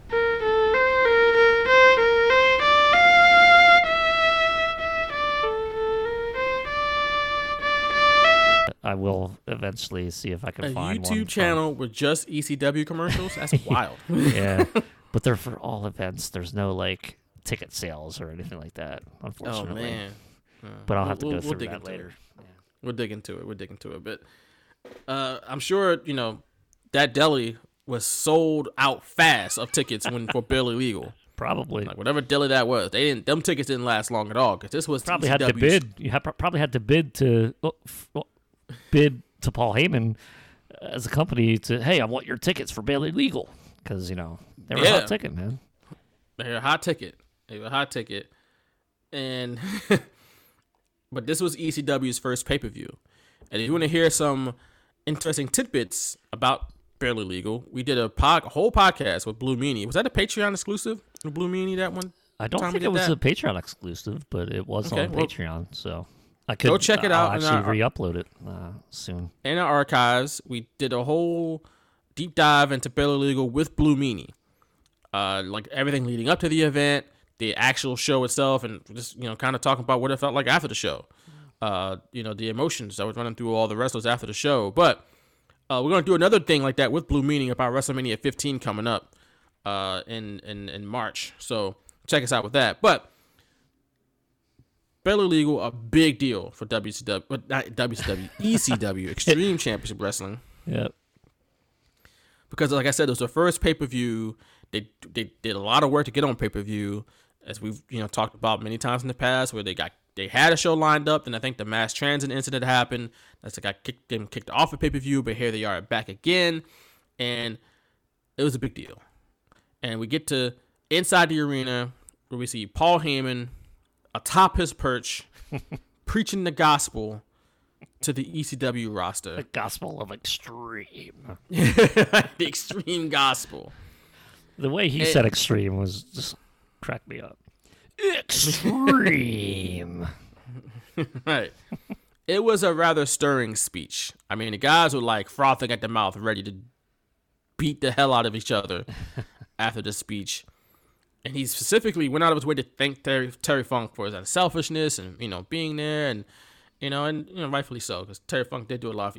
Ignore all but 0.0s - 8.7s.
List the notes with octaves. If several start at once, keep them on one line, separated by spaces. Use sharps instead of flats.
A#4
A4
C5
A#4
A#4
C5
A#4
C5
D5
F5
E5
E5
D5
A4
A4
A#4
C5
D5
D5
D5
E5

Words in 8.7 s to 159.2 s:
I I will eventually see if I can A find one YouTube from- channel with just ECW commercials. That's wild. yeah, but they're for all events. There's no like ticket sales or anything like that. unfortunately. oh man. but I'll have to We'll- go we'll through dig that later. it. We'll dig into it. We'll dig into it. But uh, I'm sure you know that deli was sold out fast of tickets when for barely legal. Probably. Like whatever deli that was, they didn't. Them tickets didn't last long at all because this was probably had to bid. You probably had to bid to oh, oh, bid to Paul Heyman as a company to hey, I want your tickets for barely legal because you know they were a hot ticket, man. They were a hot ticket. They were a hot ticket, and but this was ECW's first pay per view. And if you want to hear some interesting tidbits about Barely Legal, we did a, pod, a whole podcast with Blue Meanie. Was that a Patreon exclusive? with Blue Meanie that one? I don't think it was that? a Patreon exclusive, but it was Okay, on well- Patreon, so I could Go check it out. I'll out Actually, our- re-upload it uh, soon. in our archives, we did a whole deep dive into Barely Legal with Blue Meanie. Uh, like everything leading up to the event, the actual show itself, and just you know, kind of talking about what it felt like after the show. Uh, you know, the emotions that was running through all the wrestlers after the show. But uh, we're gonna do another thing like that with Blue Meanie about WrestleMania 15 coming up uh, in in in March. So check us out with that. But Barely Legal, a big deal for WCW, but not WCW, ECW, Extreme Championship Wrestling Yeah, because like I said, it was the first pay per view. They they did a lot of work to get on pay per view, as we've you know talked about many times in the past, where they got they had a show lined up, and I think the mass transit incident happened. That's like I kicked them kicked off a pay per view, but here they are back again, and it was a big deal. And we get to inside the arena where we see Paul Heyman atop his perch, preaching the gospel to the ECW roster. the gospel of extreme. the extreme gospel. The way he It- said extreme was just cracked me up. Extreme. Right. It was a rather stirring speech. I mean, the guys were like frothing at the mouth, ready to beat the hell out of each other after the speech. And he specifically went out of his way to thank Terry, Terry Funk for his unselfishness and you know being there, and you know, and you know, rightfully so, because Terry Funk did do a lot for